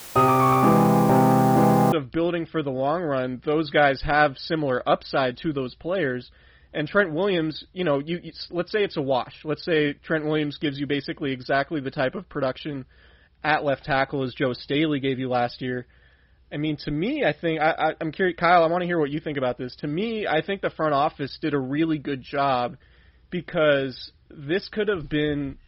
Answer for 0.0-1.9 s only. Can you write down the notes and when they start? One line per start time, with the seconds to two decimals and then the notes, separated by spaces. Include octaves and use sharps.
0.16 C3 D#6
0.28 D6
0.40 C#6
0.52 D6
0.63 E3 G#3
1.09 C3
1.55 E3 G#3